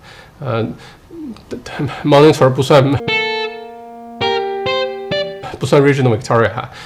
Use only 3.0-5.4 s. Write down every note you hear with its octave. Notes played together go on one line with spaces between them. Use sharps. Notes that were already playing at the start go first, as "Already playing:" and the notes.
Already playing: A#3
A4
G4 A#4
C5
D5